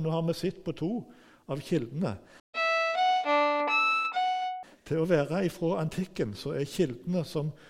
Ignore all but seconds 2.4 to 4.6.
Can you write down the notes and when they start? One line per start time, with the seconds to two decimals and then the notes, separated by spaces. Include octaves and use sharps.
2.55 E5
2.97 F#5
3.26 D4
3.69 E6
4.14 F#5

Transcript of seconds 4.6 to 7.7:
Til å være ifra antikken så er kildene som